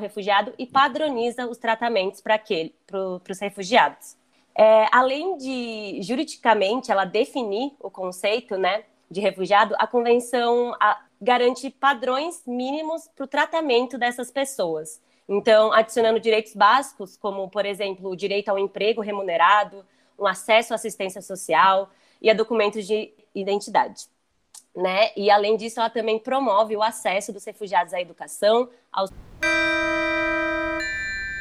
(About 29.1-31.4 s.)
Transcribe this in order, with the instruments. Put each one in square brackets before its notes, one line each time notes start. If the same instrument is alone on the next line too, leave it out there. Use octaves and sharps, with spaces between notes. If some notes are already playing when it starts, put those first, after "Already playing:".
[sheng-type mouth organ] E4 D#5 [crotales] G6 B6 D7
[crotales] A6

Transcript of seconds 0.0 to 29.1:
refugiado e padroniza os tratamentos para pro, os refugiados. É, além de juridicamente ela definir o conceito né, de refugiado, a convenção a, garante padrões mínimos para o tratamento dessas pessoas. Então, adicionando direitos básicos, como, por exemplo, o direito ao emprego remunerado, um acesso à assistência social e a documentos de identidade. Né? E, além disso, ela também promove o acesso dos refugiados à educação, aos